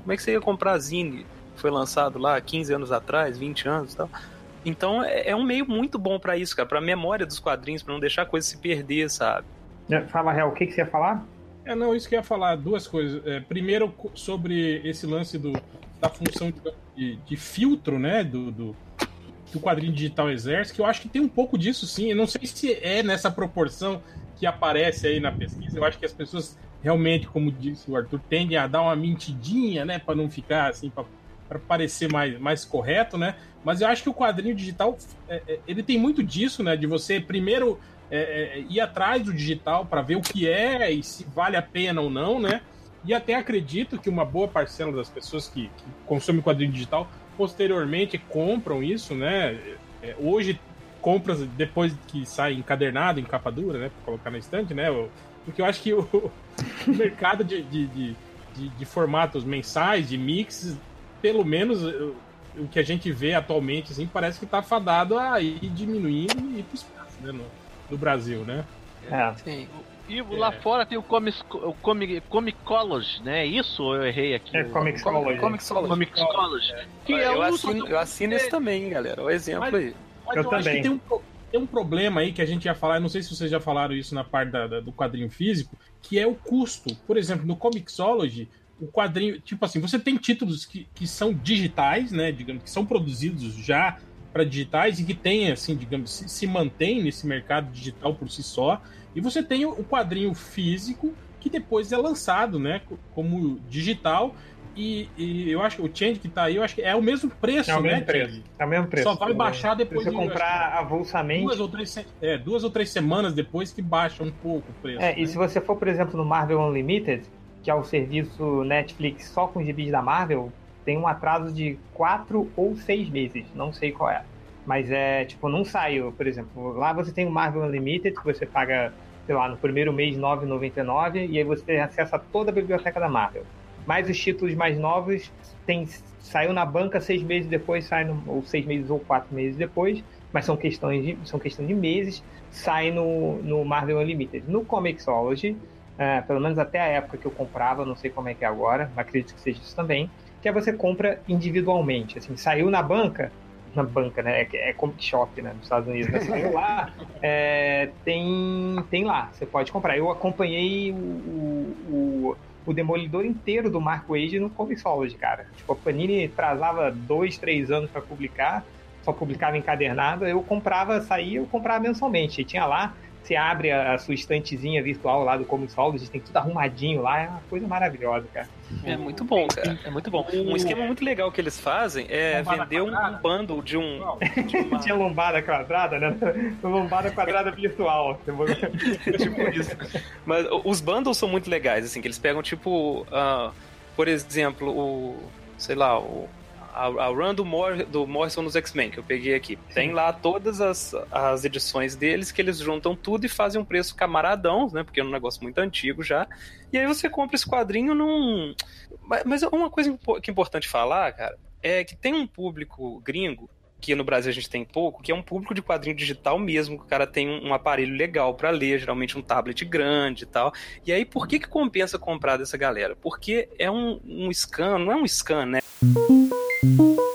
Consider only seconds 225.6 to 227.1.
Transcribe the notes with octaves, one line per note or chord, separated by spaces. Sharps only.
B2
A#4
C4
B4
C7
C3
D#4
B4